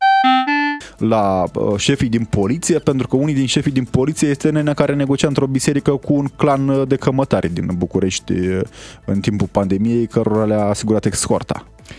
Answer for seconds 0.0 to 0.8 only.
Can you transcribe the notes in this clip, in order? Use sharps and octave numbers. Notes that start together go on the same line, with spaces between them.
G5
C4
D4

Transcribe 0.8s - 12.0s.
la uh, șefii din poliție, pentru că unii din șefii din poliție este nenea care negocia într-o biserică cu un clan uh, de cămătari din București uh, în timpul pandemiei, cărora le-a asigurat escorta.